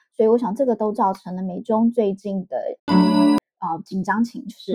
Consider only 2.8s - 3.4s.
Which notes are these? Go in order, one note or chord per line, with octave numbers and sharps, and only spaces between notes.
F#3 A3 D4 B5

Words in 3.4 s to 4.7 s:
啊，紧张情势。